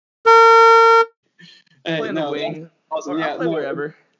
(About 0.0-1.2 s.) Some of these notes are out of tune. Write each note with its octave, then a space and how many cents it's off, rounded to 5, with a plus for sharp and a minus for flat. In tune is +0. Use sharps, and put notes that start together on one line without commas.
A#4 -35